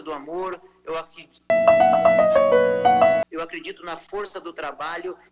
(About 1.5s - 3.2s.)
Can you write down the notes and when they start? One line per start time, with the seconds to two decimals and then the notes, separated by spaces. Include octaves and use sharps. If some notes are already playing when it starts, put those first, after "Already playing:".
Already playing: E5
1.68 E5
1.80 F#5
1.93 E5
2.05 E5
2.19 D#5
2.35 C#5
2.52 B4
2.85 F#5
3.01 E5